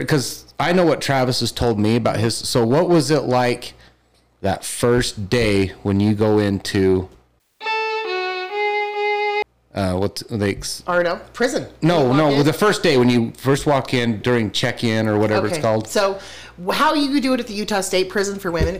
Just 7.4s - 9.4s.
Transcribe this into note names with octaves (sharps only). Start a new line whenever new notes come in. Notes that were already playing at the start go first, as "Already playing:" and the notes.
A4
F#4
G#4
G#4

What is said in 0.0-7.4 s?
Because I know what Travis has told me about his. So what was it like that first day when you go into